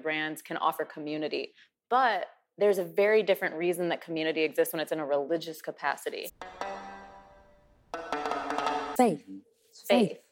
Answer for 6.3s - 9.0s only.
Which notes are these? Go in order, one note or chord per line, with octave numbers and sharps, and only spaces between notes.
F#3
G3
E3
D3
D3
C#3
D3
C#3
D3